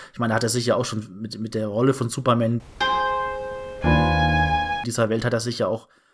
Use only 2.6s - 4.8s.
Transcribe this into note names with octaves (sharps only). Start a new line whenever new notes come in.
G#4 C5
D#2 D4 F4 B4 G#5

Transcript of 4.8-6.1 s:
dieser Welt hat er sich ja auch